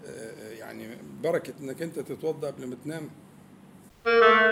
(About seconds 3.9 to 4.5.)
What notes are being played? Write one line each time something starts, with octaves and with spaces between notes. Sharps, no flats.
A#3
A3